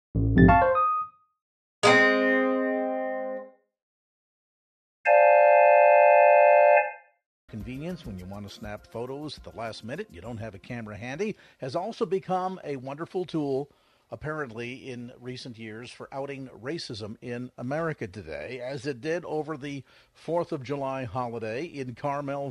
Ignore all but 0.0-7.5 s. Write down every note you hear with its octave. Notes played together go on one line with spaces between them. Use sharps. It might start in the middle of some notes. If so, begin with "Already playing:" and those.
A1
A#1 F2 G#2 C3 A6
F5 A5 C#6
C5
D#6
G#3 B3 C4
C5 D5 F5 G#5 A5